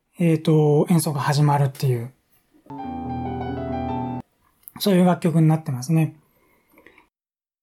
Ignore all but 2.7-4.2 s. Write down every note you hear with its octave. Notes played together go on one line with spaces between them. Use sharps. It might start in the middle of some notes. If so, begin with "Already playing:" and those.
Already playing: C#3 A5
E2 G5
E1 G5
G3 F#5
F#5
C#3
E5
E2
G5
E1 A5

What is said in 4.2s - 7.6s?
そういう楽曲になってますね。